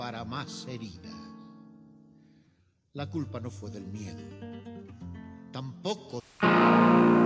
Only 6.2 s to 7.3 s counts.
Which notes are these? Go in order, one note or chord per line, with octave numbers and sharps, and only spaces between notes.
A#2 F3 G#3